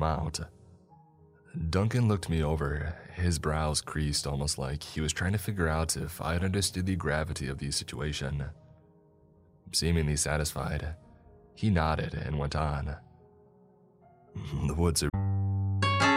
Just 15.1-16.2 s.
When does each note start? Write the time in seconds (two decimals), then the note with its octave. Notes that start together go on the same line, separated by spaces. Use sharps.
15.14 G2
15.82 C#5
16.00 C#4 G#4 A4